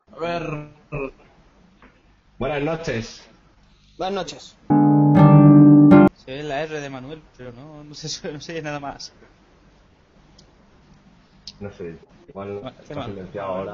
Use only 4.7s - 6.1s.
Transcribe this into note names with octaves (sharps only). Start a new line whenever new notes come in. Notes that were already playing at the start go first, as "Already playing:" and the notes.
Already playing: D3 G#3 B3
D#3 G3 D4
G3 D4 F4